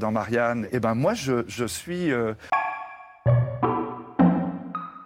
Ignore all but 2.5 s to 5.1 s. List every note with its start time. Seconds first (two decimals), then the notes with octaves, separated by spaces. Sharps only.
2.52 F5 F#5 A5 C#6 G#6 D7
3.26 B2 C#5 D5 C#6
3.63 B3 E4 F#4 G4 A4
4.19 F3 F#3 A3 A#3 C4 C#4
4.75 D#6